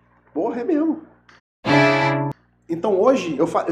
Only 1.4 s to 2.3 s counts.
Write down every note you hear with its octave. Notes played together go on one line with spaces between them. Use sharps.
C#3 D4 E4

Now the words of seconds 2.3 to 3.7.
Então hoje, Eu fa...